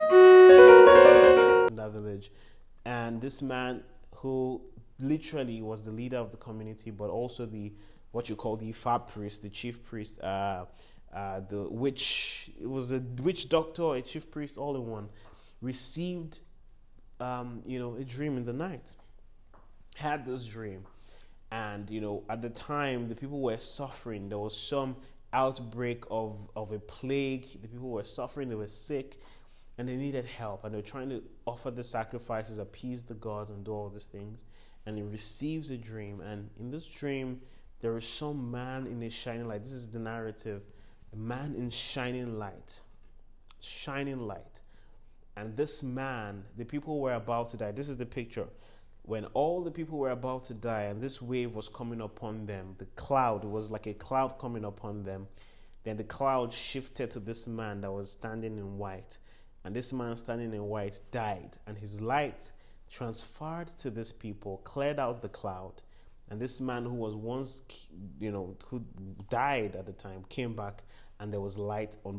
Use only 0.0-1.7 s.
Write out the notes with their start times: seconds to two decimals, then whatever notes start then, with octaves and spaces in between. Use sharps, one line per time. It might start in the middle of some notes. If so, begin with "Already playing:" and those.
Already playing: D#5
0.11 F#4
0.49 C#5
0.58 B4
0.68 A#4
0.86 F#4 C#5
0.95 C5
1.05 D5
1.15 C#5
1.24 C5
1.37 A#4
1.49 A#4